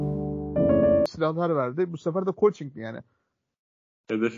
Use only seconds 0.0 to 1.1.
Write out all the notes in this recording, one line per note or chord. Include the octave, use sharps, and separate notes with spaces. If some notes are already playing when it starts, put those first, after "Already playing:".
Already playing: D2 D3 G3
F#1 F2 C#3 E3 A3 D5
C#5
D5